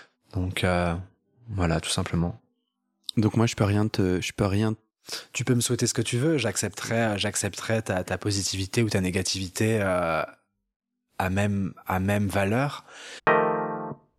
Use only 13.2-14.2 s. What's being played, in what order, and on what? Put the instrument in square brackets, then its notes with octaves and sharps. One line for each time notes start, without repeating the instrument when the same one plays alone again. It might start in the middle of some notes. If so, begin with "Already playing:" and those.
[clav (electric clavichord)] D#3 F3 A3 G4 A#4 D#5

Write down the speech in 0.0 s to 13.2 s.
Donc, euh, voilà, tout simplement. donc moi je peux rien te, je peux rien. Tu peux me souhaiter ce que tu veux, j'accepterai, j'accepterai ta, ta positivité ou ta négativité euh, à même à même valeur,